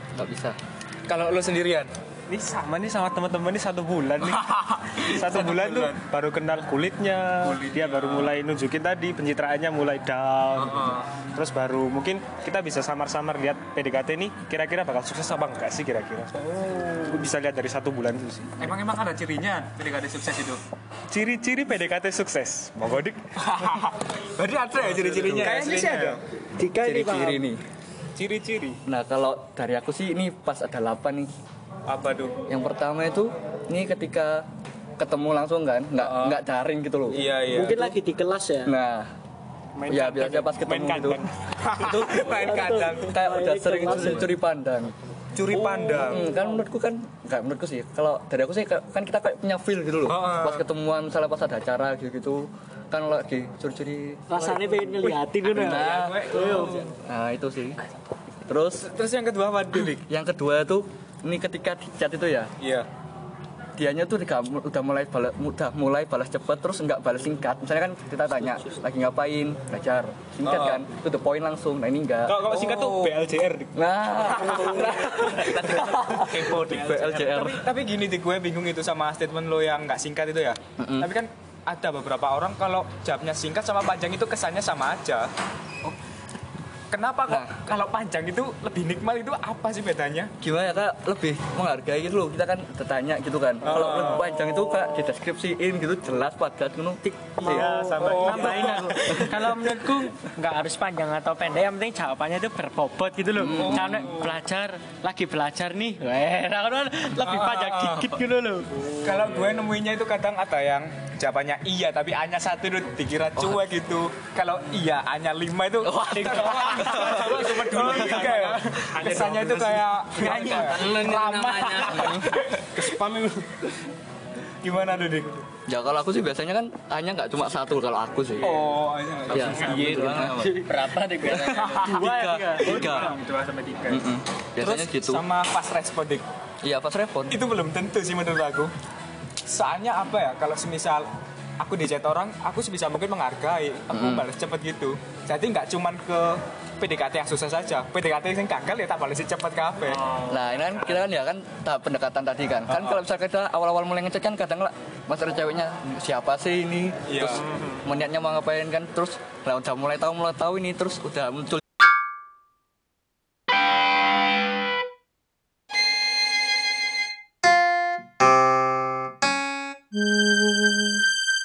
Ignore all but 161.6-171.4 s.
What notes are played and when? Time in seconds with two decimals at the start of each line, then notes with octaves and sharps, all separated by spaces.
161.80 D6 F6 G6 G#6 C#7
163.49 B4 G5
165.72 G#5 C7
167.44 F4
168.20 C3
169.22 C#4
169.92 G#3 G6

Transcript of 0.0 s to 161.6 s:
nggak bisa Kalau lu sendirian? Ini sama nih sama teman-teman ini satu bulan nih. Satu, bulan, tuh baru kenal kulitnya. Dia baru mulai nunjukin tadi pencitraannya mulai down. gitu. Terus baru mungkin kita bisa samar-samar lihat PDKT ini kira-kira bakal sukses apa enggak sih kira-kira. Oh. Bisa lihat dari satu bulan itu sih. Emang emang ada cirinya PDKT sukses itu? Ciri-ciri PDKT sukses. Monggo dik. Berarti ada ya ciri-cirinya? Kayaknya sih ada. jika ini ciri-ciri nih Ciri-ciri. nah kalau dari aku sih ini pas ada 8 nih Apa tuh? yang pertama itu ini ketika ketemu langsung kan nggak nggak daring gitu loh Iya, iya. mungkin lagi di kelas ya nah Main ya biasanya pas ketemu Main gitu itu main kandang. kayak udah sering kelas ya. curi pandang Curi pandang. Hmm, kan menurutku kan nggak menurutku sih kalau dari aku sih ka- kan kita kayak punya feel gitu loh Oh, oh. pas ketemuan misalnya pas ada acara gitu gitu kan lagi curi-curi rasanya pengen ngeliatin dulu nah, nah itu sih terus Terus yang kedua apa Dik? yang kedua tuh ini ketika di chat itu ya Iya. dianya tuh udah, udah mulai balas, udah mulai balas cepet terus nggak balas singkat misalnya kan kita tanya lagi ngapain belajar singkat Oh. kan itu the point langsung nah ini enggak Kalau kalau singkat tuh Oh. BLJR nah Kepo. BLJR Tapi tapi gini Dik, gue bingung itu sama statement lo yang nggak singkat itu ya. Tapi kan ada beberapa orang kalau jawabnya singkat sama panjang itu kesannya sama aja. Kenapa kok kalau panjang itu lebih nikmat itu apa sih bedanya? gimana ya kak? Lebih menghargai gitu loh. Kita kan bertanya gitu kan. Kalau Oh. lebih panjang itu kak dideskripsiin gitu jelas padat gitu tik. Iya, sampai nambahin aku kalau menurutku nggak harus panjang atau pendek. Yang penting jawabannya itu berbobot gitu loh. Karena belajar lagi belajar nih. Weh nah, kan lebih panjang dikit gitu loh. Kalau gue nemuinya itu kadang ada yang jawabannya iya tapi hanya satu itu dikira cuek gitu. Kalau iya hanya lima itu cuma dulu tiga ya. Kesannya itu kayak nyanyi lama. spam itu. Gimana tuh dik? ya kalau aku sih biasanya kan hanya nggak cuma satu kalau aku sih Oh, ya Iya, itu Berapa dik biasanya? dua ya tiga tiga dua sampai tiga. Biasanya gitu sama fast respon dik. iya pas respon Itu belum tentu sih menurut aku. Soalnya apa ya? Kalau semisal aku di chat orang, aku sebisa mungkin menghargai, aku balas cepet gitu. Jadi nggak cuman ke PDKT yang susah saja. PDKT yang gagal ya tak balesin cepet kafe. Nah ini kan kita kan ya kan tahap pendekatan tadi kan Kan kalau misalnya kita awal-awal mulai ngechat kan kadang lah Masalah ceweknya siapa sih ini Iya. Terus meniatnya mau ngapain kan Terus lah udah mulai tahu mulai tahu ini Terus udah muncul